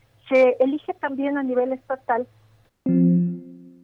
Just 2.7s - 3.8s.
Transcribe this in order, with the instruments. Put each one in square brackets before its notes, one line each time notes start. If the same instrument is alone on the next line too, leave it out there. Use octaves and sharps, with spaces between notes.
[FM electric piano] F3 C4